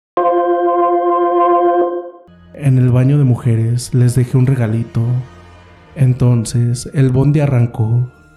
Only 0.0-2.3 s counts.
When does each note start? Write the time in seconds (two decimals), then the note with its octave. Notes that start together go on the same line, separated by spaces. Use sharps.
0.17 F4 C5